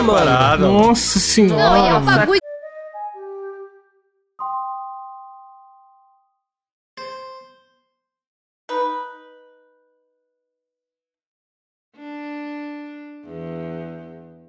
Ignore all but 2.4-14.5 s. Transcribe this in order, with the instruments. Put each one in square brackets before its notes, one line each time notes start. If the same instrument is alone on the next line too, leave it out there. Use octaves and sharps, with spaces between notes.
[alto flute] D5
D#5
G#5
G4
[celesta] G5 C6 D#6
[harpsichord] C5
[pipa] D#4 B4
[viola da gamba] D4
E2